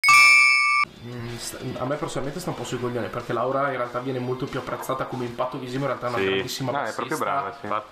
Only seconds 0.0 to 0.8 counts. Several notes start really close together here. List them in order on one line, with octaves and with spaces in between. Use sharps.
C#7 D6 D7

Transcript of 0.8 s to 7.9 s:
mm, a me personalmente sta un po' sui coglioni perché Laura in realtà viene molto più apprezzata come impatto visivo, in realtà è una Sì. grandissima No, è proprio brava, sì.